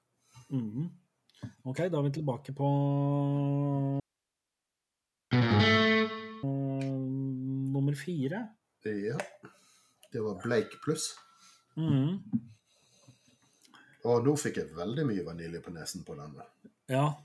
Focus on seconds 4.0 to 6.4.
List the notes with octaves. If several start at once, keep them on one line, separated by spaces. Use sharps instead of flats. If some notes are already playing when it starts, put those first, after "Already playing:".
B2
A#2
G#2
A3